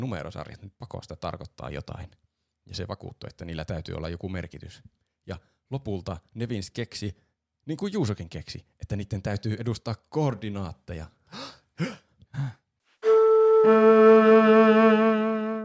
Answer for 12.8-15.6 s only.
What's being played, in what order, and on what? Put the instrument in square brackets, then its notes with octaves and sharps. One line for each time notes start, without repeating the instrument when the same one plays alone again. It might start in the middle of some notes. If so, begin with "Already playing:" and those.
[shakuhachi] A4
[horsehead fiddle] A3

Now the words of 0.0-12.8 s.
numerosarjat nyt pakosta tarkoittaa jotain. Ja se vakuuttui, että niillä täytyy olla joku merkitys. Ja lopulta Nevins keksi, niin kuin Juusokin keksi, että niiden täytyy edustaa koordinaatteja.